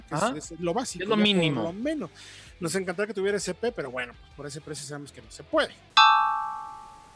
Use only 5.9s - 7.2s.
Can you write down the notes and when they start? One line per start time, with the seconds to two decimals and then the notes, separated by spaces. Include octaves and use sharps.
5.97 G#5 A5 C#6 D6 E6 G6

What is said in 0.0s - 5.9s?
Que es, lo básico. Es lo mínimo. Lo menos. Nos encantaría que tuviera SP, pero bueno, pues por ese precio sabemos que no se puede.